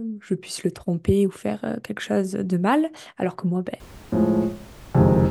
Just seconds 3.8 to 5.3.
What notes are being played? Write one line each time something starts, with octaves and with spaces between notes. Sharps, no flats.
A2 F3 G#3
F#1 F2 C3 D#3 G#3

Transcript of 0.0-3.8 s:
je puisse le tromper ou faire euh, quelque chose de mal, alors que moi, ben